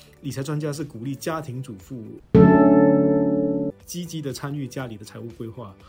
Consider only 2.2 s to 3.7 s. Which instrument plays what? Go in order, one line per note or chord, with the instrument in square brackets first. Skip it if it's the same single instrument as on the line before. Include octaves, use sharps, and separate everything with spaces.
[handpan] D3 F#3 A3 C#4 A4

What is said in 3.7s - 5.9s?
积极的参与家里的财务规划。